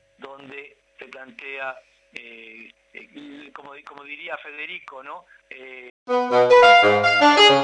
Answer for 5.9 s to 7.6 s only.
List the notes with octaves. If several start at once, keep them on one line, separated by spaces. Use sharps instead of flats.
B3
B2
B4
F5
G#2
F5
D4
G#4
C#3